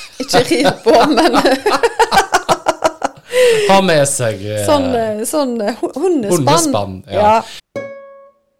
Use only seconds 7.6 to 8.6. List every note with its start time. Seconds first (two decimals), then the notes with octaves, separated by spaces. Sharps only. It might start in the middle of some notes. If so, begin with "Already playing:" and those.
7.76 C#5